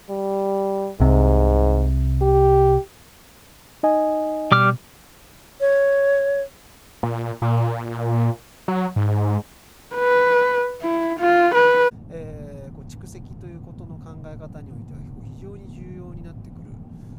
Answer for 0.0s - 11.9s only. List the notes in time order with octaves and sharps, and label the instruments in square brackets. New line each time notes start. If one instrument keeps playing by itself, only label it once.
[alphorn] G3
[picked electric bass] C2 C3 [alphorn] G#2
[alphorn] G4
[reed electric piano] D#4 D#5 G#5
[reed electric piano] B2 [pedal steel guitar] G3 D6 F6
[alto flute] C#5
[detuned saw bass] A#2
A#2
F#3
G#2
[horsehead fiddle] B4
E4
F4
B4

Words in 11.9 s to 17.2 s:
えー、こう蓄積ということの考え方においては非常に重要になってくる、